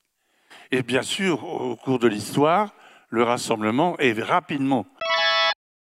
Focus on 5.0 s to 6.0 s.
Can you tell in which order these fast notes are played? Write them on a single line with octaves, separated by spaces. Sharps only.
E5 C#6 B5 A6 G#5